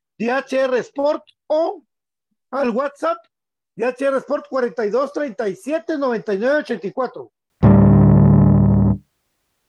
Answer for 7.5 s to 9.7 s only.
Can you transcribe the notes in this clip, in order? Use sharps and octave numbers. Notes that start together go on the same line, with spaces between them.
D2 A2 D3 G3